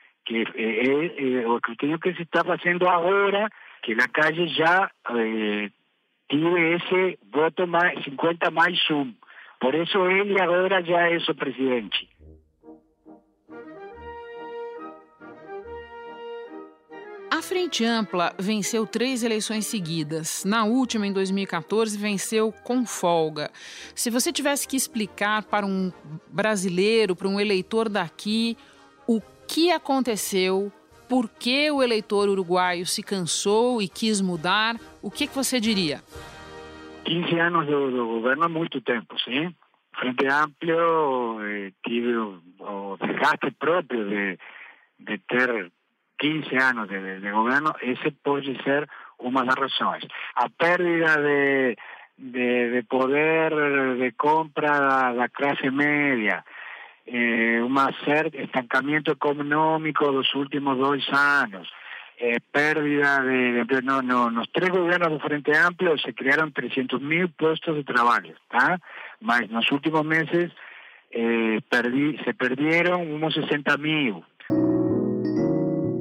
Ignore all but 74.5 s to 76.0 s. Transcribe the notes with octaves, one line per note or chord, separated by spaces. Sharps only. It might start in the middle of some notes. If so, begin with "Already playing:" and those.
Already playing: B2 F#3 C#4 D#4 E4
B2 G#3 B3
D#4
D#3 F#3 A#3 C#4 E4
B2